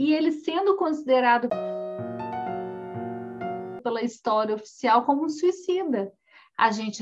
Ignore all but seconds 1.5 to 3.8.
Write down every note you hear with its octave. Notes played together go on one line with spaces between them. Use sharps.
F#3 D#5
A#2
A5
F#5
F#3 F5
A#2
F#3 F5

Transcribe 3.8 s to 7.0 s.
pela história oficial como um suicida a gente